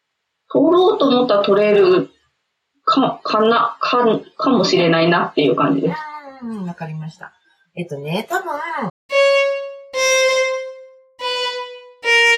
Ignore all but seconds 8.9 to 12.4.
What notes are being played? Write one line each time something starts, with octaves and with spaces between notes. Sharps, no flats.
C#5
C5
B4
A#4